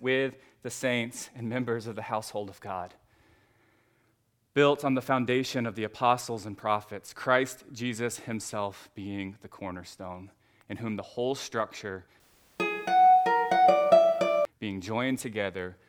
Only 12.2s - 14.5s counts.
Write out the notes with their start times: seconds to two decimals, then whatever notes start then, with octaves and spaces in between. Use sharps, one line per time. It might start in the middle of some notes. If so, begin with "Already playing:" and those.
12.60 G#4
12.87 F#5
13.26 A#4
13.51 F#5
13.68 D5
13.92 E5
14.21 D5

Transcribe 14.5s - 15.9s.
being joined together,